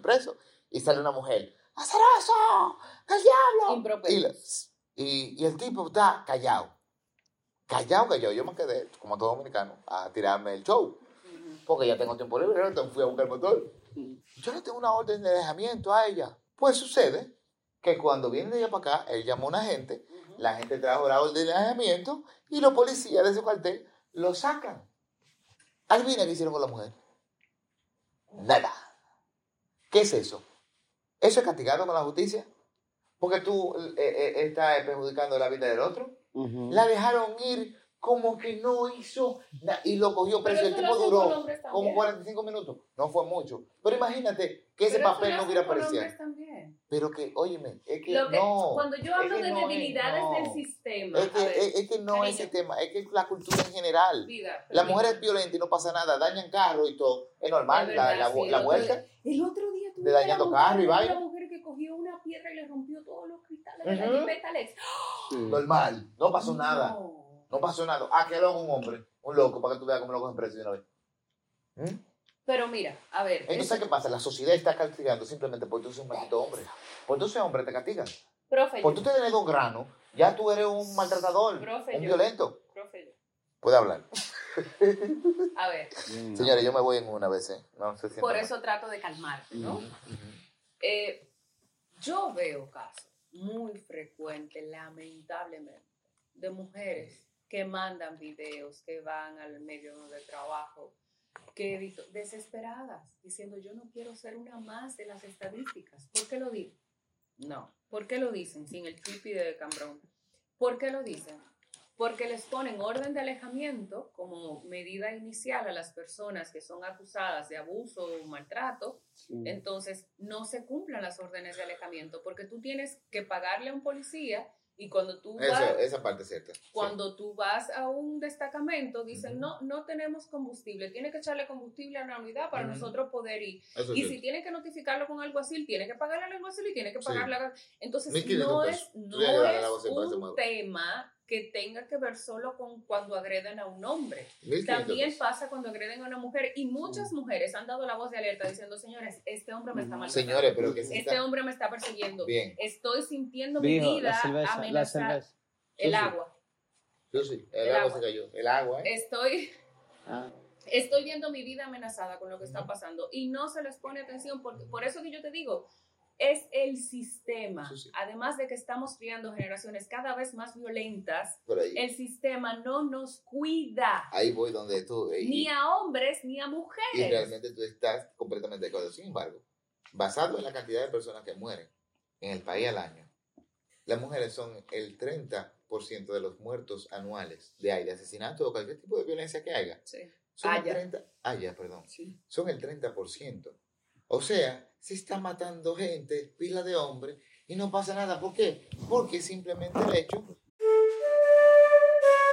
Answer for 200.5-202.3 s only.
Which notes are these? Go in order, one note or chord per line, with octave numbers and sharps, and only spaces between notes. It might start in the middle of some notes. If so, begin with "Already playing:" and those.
A4
D5
D5
C#5